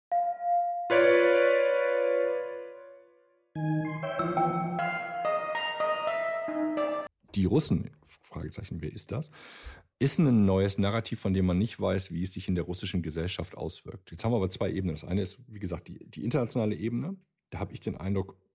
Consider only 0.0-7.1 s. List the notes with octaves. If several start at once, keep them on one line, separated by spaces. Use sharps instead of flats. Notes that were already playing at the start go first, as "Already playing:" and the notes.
F5
F4 B4 C#5 D5
D#3 G#5
C6
C#5 E5 G5
E3 F3 E6
G5
F5
D#5
A#5
D#5
E5
D#4
D5